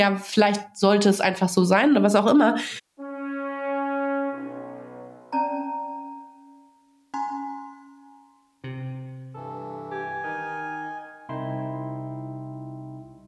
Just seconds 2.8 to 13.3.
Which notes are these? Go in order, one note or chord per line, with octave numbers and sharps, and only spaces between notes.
C#4
B1
C#4 D5 A5 A#5
C#4 G#5 A#5 C6
C3
G2 E3 A4
G4 G#5
D#3 D#4 A#4
C2 D#4 E4 G5 C6